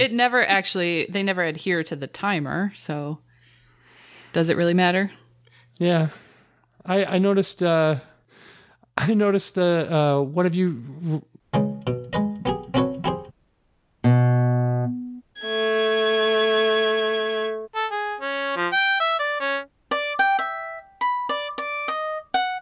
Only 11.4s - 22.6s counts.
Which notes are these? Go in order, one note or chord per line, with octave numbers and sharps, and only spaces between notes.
C#3 E3 G#3
B2
G#3 B4 D#5
B3 G4 G#4
C4 C#4 F#4 A4 B4 C#5
E4 G4 G#4 C5
B2
A3 G#6
A4
G#4
C#4
F3
G5
E5
D5
C#4
D5
G5
E5
B5
D5
D5
D#5
F#5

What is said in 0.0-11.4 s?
It never actually, they never adhere to the timer. So does it really matter? Yeah, I I noticed. uh I noticed the uh, one of you